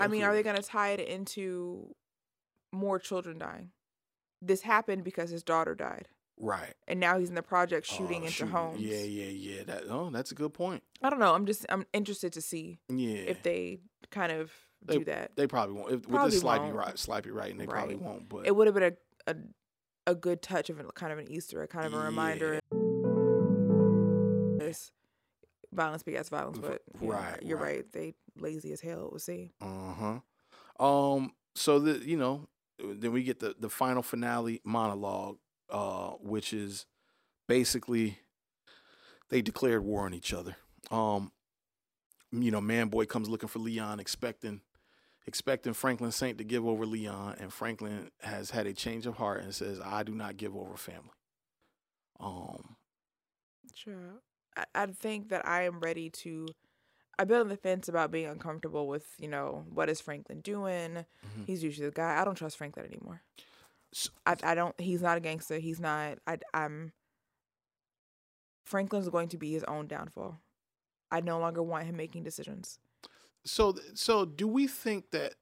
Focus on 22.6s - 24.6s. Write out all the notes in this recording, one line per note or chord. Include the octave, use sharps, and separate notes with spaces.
B2 F#3 A3 C4 A4
B2 F#3 A3 C4 B4
A4
B4
A2 E3 G3
A2 E3 G3 A4
B4